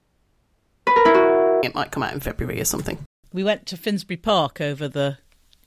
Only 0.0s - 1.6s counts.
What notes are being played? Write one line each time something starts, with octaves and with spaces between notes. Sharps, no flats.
B4
A#4
E4
F#4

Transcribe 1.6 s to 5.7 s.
it might come out in February or something. We went to Finsbury Park over the